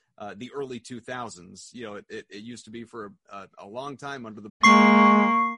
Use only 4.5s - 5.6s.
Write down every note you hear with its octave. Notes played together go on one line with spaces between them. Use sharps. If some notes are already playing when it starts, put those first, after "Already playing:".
G#3 A#3 C#6 C7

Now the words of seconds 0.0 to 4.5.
uh, the early 2000s. You know, it, it, it used to be for a, a, long time under the